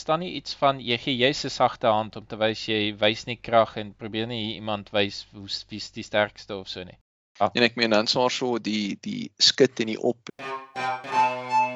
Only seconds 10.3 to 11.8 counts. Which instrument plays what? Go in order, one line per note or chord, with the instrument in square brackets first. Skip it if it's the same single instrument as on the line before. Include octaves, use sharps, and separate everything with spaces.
[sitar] C3
[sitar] B2 [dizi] G5
[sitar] C3
[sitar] B2 [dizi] A5
[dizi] A5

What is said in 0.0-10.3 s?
daar nie iets van jy gee jy se sagte hand om te wys jy wys nie krag en probeer nie iemand wys wie's wie die sterkste of so nie. Ah. En ek meen dan sou so die die skit en die op